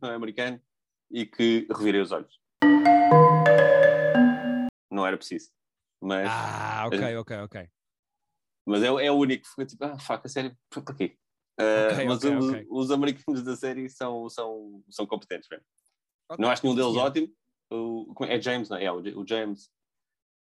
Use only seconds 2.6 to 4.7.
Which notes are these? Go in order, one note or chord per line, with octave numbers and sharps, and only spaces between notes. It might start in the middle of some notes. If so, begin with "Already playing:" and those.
D4
F5
D#3
D5
C#5
D5
B3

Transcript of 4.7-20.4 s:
Não era preciso. Mas, Ah, ok, ok, ok. mas é, é o único tipo, ah, faca, sério, para quê? Ah, Ok, mas ok, os, ok. os americanos da série são, são, são competentes, Não acho nenhum deles sim. ótimo. O, é? é James, não é? É, o, James.